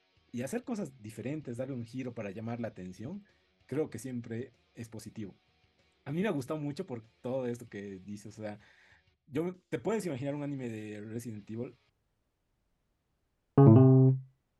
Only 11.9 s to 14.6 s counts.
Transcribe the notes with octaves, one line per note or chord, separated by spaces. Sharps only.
C#3
A2
C3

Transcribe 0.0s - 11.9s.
y hacer cosas diferentes, darle un giro para llamar la atención, creo que siempre es positivo. A mí me ha gustado mucho por todo esto que dices, o sea, yo te puedes imaginar un anime de Resident Evil